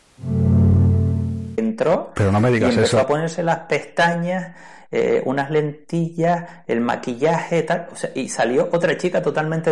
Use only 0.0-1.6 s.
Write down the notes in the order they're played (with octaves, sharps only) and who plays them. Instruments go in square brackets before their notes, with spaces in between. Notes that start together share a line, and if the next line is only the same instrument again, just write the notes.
[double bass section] F#2 C3 A3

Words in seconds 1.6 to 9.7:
entró Pero no me digas y empezó a ponerse las pestañas, eh, unas lentillas, el maquillaje, tal, y salió otra chica totalmente